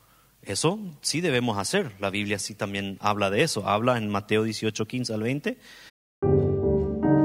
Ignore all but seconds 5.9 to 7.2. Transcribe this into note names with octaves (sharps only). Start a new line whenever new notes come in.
G1 F2 D3 G#3 G4
D2 D3 G3
D3 G3 D#4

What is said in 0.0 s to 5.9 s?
Eso sí debemos hacer. La Biblia sí también habla de eso. Habla en Mateo 18, 15 al 20.